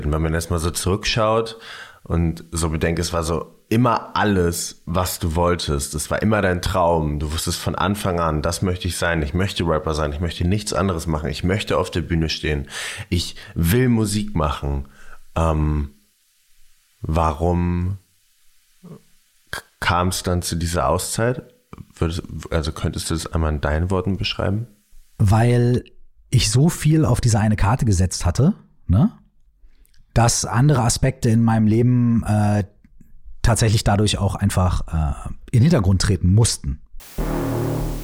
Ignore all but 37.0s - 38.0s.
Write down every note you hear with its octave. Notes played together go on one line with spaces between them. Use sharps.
D#1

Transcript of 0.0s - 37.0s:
Und wenn man erstmal so zurückschaut und so bedenkt, es war so immer alles, was du wolltest. Es war immer dein Traum. Du wusstest von Anfang an, das möchte ich sein. Ich möchte Rapper sein. Ich möchte nichts anderes machen. Ich möchte auf der Bühne stehen. Ich will Musik machen. Ähm, warum kam es dann zu dieser Auszeit? also könntest du das einmal in deinen Worten beschreiben? Weil ich so viel auf diese eine Karte gesetzt hatte, ne? dass andere Aspekte in meinem Leben äh, tatsächlich dadurch auch einfach äh, in den Hintergrund treten mussten.